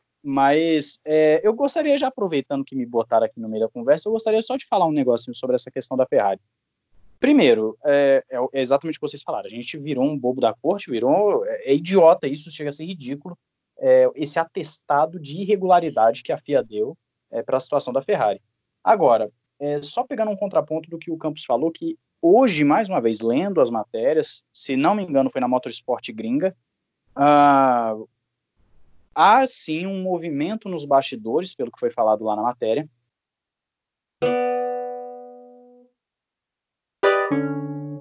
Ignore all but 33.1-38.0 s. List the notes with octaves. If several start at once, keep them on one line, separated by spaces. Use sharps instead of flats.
B3 D5
G4 B4 D5 D#5
D3 C#4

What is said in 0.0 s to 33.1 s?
Mas é, eu gostaria, já aproveitando que me botaram aqui no meio da conversa, eu gostaria só de falar um negocinho sobre essa questão da Ferrari. Primeiro, é, é exatamente o que vocês falaram. A gente virou um bobo da corte, virou. É, é idiota isso, chega a ser ridículo. é, esse atestado de irregularidade que a FIA deu é, para a situação da Ferrari. Agora, é, só pegando um contraponto do que o Campos falou, que hoje, mais uma vez, lendo as matérias, se não me engano, foi na Motorsport Gringa, ah, há sim um movimento nos bastidores, pelo que foi falado lá na matéria,